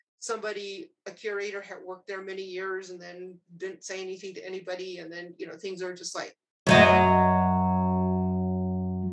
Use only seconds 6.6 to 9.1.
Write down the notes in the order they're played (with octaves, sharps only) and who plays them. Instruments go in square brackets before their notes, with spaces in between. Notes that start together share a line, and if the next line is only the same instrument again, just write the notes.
[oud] F#2 F#3 D#5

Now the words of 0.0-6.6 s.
somebody, a curator had worked there many years and then didn't say anything to anybody. And then, you know, things are just like